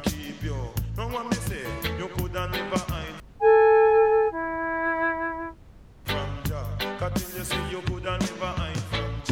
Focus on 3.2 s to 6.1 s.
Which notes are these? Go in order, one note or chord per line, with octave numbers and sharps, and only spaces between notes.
A4 G#5
E4